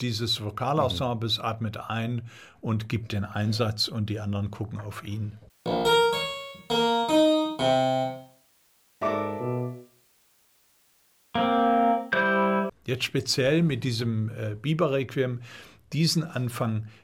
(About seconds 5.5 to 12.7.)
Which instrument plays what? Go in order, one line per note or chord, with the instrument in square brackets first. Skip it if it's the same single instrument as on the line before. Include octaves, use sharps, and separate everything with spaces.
[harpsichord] A#1
A#4
C#5
A#3
D#4
C3
[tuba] G#2 [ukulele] F#4 A4 A#4 [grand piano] D5 E5 D6
[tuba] B2
[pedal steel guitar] A#3 C4
G3 E4 C5 G6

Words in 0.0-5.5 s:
dieses Vokalensembles, atmet ein und gibt den Einsatz und die anderen gucken auf ihn.